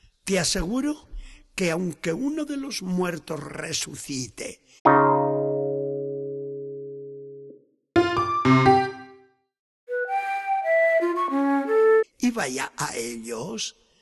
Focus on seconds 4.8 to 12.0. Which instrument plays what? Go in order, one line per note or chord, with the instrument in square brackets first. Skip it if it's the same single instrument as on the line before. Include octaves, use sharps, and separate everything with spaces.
[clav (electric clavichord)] C#3 D#4 F4
[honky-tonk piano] F4
D6
C3
G4
[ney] B4
G5
E5
F4
C#6
C#4
A4